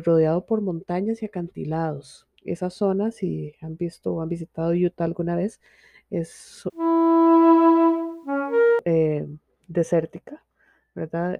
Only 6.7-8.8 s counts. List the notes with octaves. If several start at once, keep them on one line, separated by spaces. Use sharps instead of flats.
E4
C#4
A#4